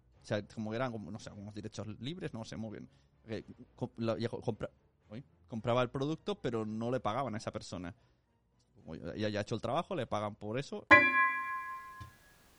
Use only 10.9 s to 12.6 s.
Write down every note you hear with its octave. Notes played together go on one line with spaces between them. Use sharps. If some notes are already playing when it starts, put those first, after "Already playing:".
C6 G#6 B6 D7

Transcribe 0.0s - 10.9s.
O sea, como eran, como, no sé, unos derechos libres, no sé muy bien. Eh, compra- uy, compraba el producto, pero no le pagaban a esa persona. Como ya ha hecho el trabajo, le pagan por eso.